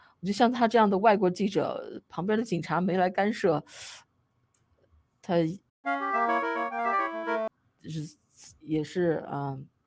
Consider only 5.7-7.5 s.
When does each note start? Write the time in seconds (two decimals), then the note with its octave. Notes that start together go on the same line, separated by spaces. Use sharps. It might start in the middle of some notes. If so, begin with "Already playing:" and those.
5.85 C#4 F5
6.00 G4
6.13 A#3 E5
6.27 E4 C#5
6.42 E4 A#4
6.55 A#3 C#5
6.71 A#3 G5
6.78 F5
6.85 G4 E5
6.92 D5
6.98 E4 C#5
7.13 A3
7.26 A3 A#4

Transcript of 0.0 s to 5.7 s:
我就像他这样的外国记者，旁边的警察没来干涉，他